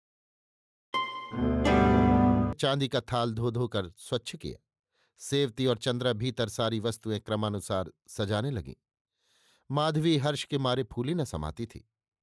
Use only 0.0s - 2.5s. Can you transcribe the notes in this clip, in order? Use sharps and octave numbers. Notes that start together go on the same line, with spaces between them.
C6
D2 B2
G#2 G3 B3 D4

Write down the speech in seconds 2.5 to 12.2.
चांदी का थाल धो धोकर स्वच्छ किया। सेवती और चंद्रा भीतर सारी वस्तुएँ क्रमानुसार सजाने लगीं। माधवी हर्ष के मारे फूली न समाती थी।